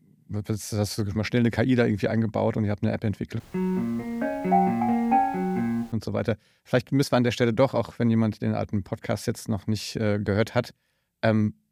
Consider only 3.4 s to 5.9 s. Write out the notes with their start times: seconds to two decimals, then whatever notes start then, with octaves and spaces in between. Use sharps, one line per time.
3.54 F#3
3.77 A#2
3.99 A#3
4.21 C#4 C#5 D#5
4.45 F#3
4.52 F5 G5
4.67 A#2
4.81 F#5 G#5
4.89 A#3
5.11 C#4 G5 A5
5.34 F#3
5.56 A#2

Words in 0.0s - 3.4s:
hast du mal schnell eine KI da irgendwie eingebaut und ihr habt eine App entwickelt